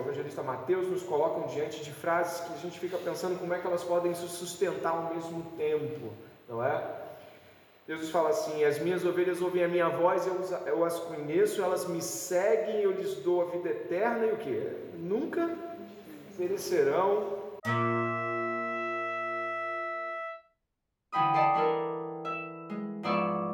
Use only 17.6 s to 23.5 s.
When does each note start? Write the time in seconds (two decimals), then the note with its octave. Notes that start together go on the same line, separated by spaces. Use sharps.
17.65 A#2 E5
21.12 D3 E3 G5 B5 D#6
21.34 A4 C5 D5 D#5 A5
21.54 E3 D4 A4 A#4
22.25 E5
22.70 G#3
23.03 G#2 F3 B3 D5 E5 C#6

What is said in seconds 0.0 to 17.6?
evangelista Mateus nos colocam diante de frases que a gente fica pensando como é que elas podem se sustentar ao mesmo tempo, não é? Jesus fala assim: As minhas ovelhas ouvem a minha voz, eu, as conheço, elas me seguem, eu lhes dou a vida eterna e o que? Nunca perecerão